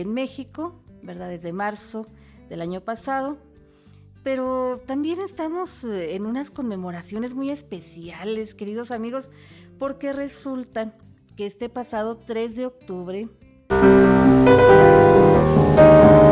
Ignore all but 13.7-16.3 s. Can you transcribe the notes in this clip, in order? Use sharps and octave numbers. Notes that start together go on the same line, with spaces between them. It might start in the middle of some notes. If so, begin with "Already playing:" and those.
Already playing: C2
C3 G3
C2
C3 G3
G#2 B4
B4
D#3 G3 G4
F4
G#2
D#3 G3
D#2
D3 G#3
D#2 D#4
D3 G#3